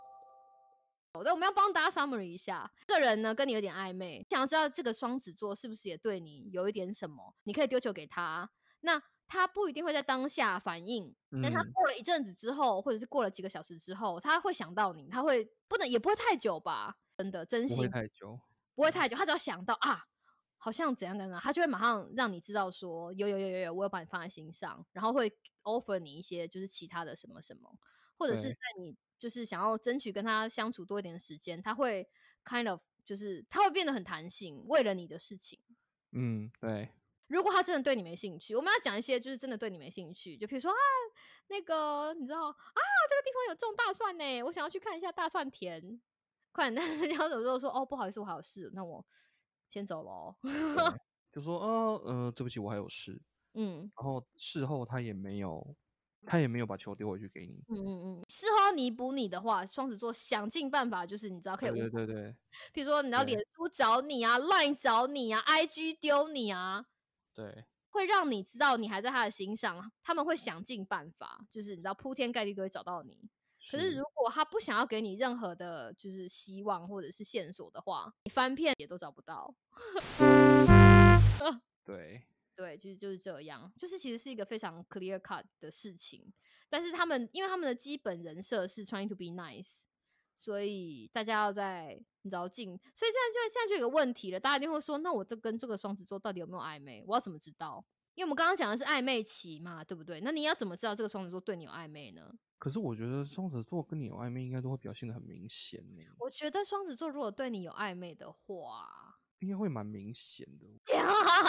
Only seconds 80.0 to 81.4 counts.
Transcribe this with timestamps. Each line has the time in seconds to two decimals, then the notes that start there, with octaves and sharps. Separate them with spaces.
80.20 C3 D4
80.68 G#1 G3 F4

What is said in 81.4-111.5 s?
对 对，其实就是这样，就是其实是一个非常 clear cut 的事情。但是他们因为他们的基本人设是 trying to be nice，所以大家要在你知道进，所以现在就现在就有个问题了，大家一定会说，那我这跟这个双子座到底有没有暧昧？我要怎么知道？因为我们刚刚讲的是暧昧期嘛，对不对？那你要怎么知道这个双子座对你有暧昧呢？可是我觉得双子座跟你有暧昧，应该都会表现的很明显呢，我觉得双子座如果对你有暧昧的话，应该会蛮明显的。